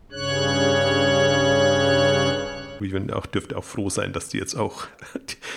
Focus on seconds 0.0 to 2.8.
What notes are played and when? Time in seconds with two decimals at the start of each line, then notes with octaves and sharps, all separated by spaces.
0.12 G2 C#3 C#5 F#6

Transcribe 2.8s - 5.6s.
Rivian auch, dürfte auch froh sein, dass die jetzt auch die,